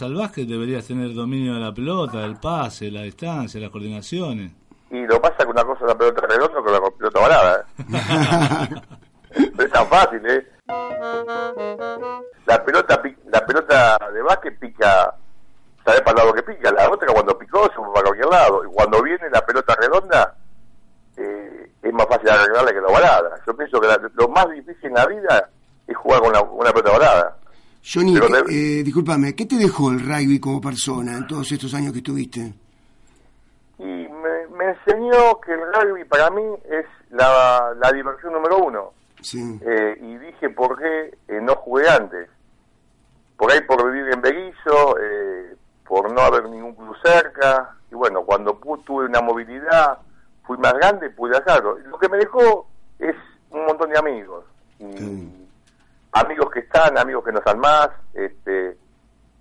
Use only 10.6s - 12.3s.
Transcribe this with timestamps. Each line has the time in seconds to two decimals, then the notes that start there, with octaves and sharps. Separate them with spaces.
10.69 B3 F5
10.90 D#5
10.98 A#3
11.13 A#4
11.27 A#3
11.35 B4
11.56 G#3 A#4
11.79 A#3 C#5
11.96 A#4
12.00 B3 B4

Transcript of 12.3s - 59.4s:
La pelota, la pelota de básquet pica, ¿sabes para el lado que pica? La otra cuando picó se fue para cualquier lado. Y cuando viene la pelota redonda, eh, es más fácil arreglarla que la varada. Yo pienso que la- lo más difícil en la vida es jugar con la- una pelota varada. Johnny, Pero ¿qué- de- eh, discúlpame, ¿qué te dejó el rugby como persona en todos estos años que estuviste? Y me, me enseñó que el rugby para mí es la, la diversión número uno. Sí. Eh, y dije por qué eh, no jugué antes. Por ahí por vivir en Beguizo, eh, por no haber ningún club cerca. Y bueno, cuando tuve una movilidad, fui más grande, pude hacerlo. Lo que me dejó es un montón de amigos. Y amigos que están, amigos que no están más, este,